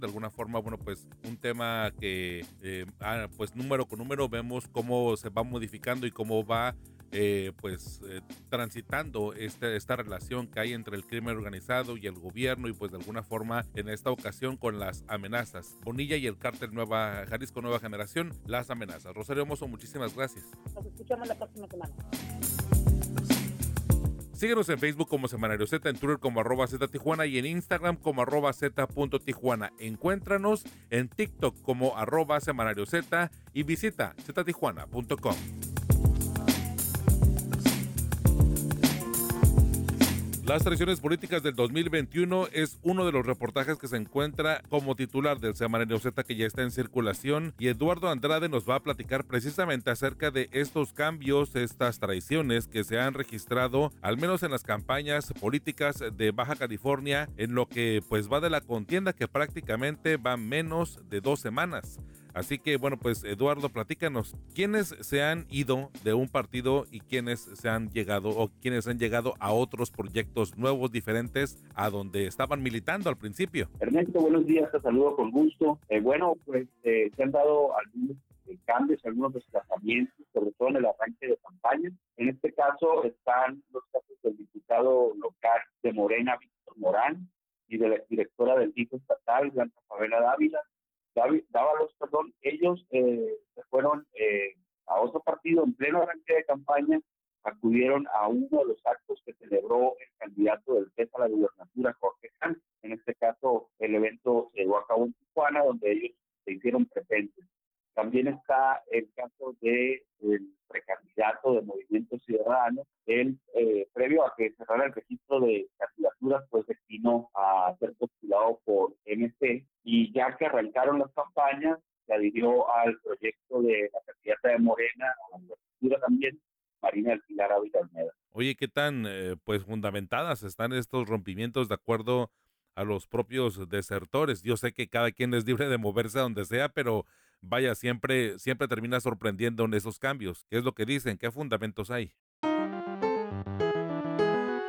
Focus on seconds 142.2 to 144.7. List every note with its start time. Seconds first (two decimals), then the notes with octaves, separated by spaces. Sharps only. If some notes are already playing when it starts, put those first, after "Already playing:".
142.43 D#4 F4
142.58 G3
142.73 F4
142.87 G3
143.01 C4 A4
143.16 G#3
143.31 G2
143.46 G2
143.60 E3 G#4
143.75 E3
143.89 D4
144.04 E3
144.19 G#3 G#4
144.33 B3
144.48 F#4